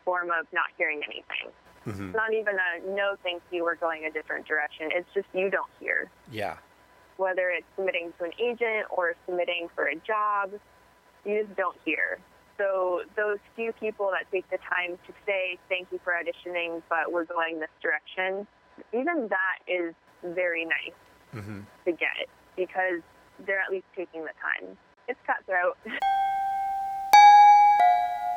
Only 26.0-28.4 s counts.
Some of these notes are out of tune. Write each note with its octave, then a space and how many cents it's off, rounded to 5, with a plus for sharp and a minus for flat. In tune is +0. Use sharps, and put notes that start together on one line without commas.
G5 +0
G#5 -10
F5 +40